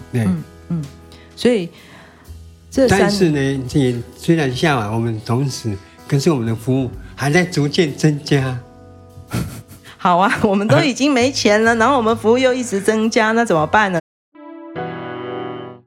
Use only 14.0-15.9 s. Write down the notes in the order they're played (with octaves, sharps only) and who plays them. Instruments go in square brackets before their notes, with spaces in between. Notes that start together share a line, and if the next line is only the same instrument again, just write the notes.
[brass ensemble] D4 [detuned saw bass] E4
[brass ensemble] G2 [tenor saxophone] B2 [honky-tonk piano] E3 F#4